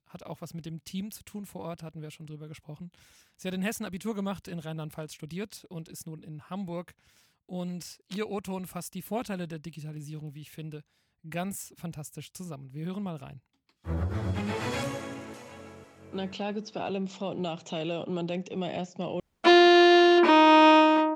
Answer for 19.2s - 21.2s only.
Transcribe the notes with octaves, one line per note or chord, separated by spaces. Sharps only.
F4
D#4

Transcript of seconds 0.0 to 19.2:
Hat auch was mit dem Team zu tun vor Ort, hatten wir schon drüber gesprochen. Sie hat in Hessen Abitur gemacht, in Rheinland-Pfalz studiert und ist nun in Hamburg. Und ihr O-Ton fasst die Vorteile der Digitalisierung, wie ich finde, ganz fantastisch zusammen. Wir hören mal rein. Na klar gibt es bei allem Vor- und Nachteile und man denkt immer erstmal, oh